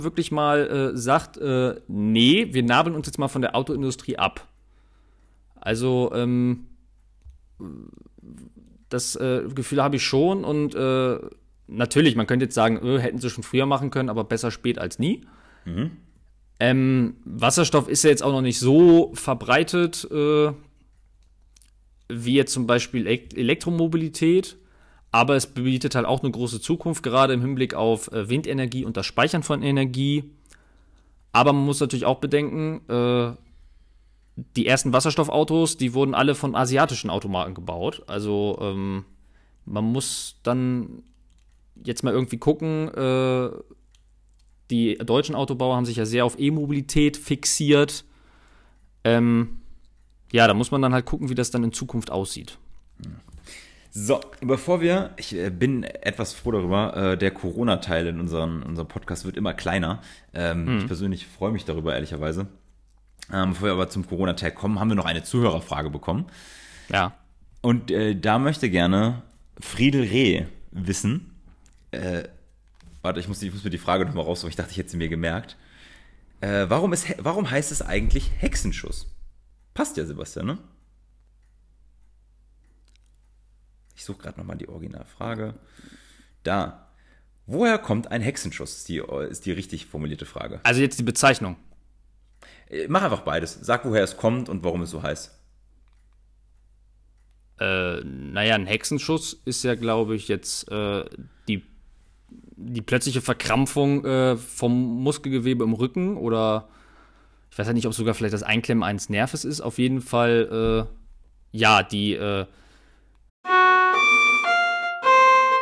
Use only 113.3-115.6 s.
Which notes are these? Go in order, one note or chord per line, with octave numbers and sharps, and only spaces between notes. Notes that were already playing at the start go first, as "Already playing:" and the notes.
F#4
D6
F5
C5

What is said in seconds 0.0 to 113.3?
wirklich mal äh, sagt, äh, nee, wir nabeln uns jetzt mal von der Autoindustrie ab. Also ähm, das äh, Gefühl habe ich schon und äh, natürlich, man könnte jetzt sagen, öh, hätten sie schon früher machen können, aber besser spät als nie. Mhm. Ähm, Wasserstoff ist ja jetzt auch noch nicht so verbreitet äh, wie jetzt zum Beispiel Elektromobilität. Aber es bietet halt auch eine große Zukunft, gerade im Hinblick auf äh, Windenergie und das Speichern von Energie. Aber man muss natürlich auch bedenken, äh, die ersten Wasserstoffautos, die wurden alle von asiatischen Automarken gebaut. Also ähm, man muss dann jetzt mal irgendwie gucken. Äh, die deutschen Autobauer haben sich ja sehr auf E-Mobilität fixiert. Ähm, ja, da muss man dann halt gucken, wie das dann in Zukunft aussieht. So, bevor wir, ich äh, bin etwas froh darüber, äh, der Corona-Teil in unserem, unserem Podcast wird immer kleiner. Ähm, hm. Ich persönlich freue mich darüber, ehrlicherweise. Ähm, bevor wir aber zum Corona-Teil kommen, haben wir noch eine Zuhörerfrage bekommen. Ja. Und äh, da möchte gerne Friedel Reh wissen. Äh, warte, ich muss, ich muss mir die Frage nochmal raussuchen. Ich dachte, ich hätte sie mir gemerkt. Äh, warum, ist, warum heißt es eigentlich Hexenschuss? Passt ja, Sebastian, ne? Ich suche gerade nochmal die Originalfrage. Da. Woher kommt ein Hexenschuss? Ist die, ist die richtig formulierte Frage. Also jetzt die Bezeichnung. Äh, mach einfach beides. Sag, woher es kommt und warum es so heißt. Äh, naja, ein Hexenschuss ist ja, glaube ich, jetzt äh, die, die plötzliche Verkrampfung äh, vom Muskelgewebe im Rücken oder ich weiß ja nicht, ob sogar vielleicht das Einklemmen eines Nerves ist. Auf jeden Fall, äh, ja, die äh,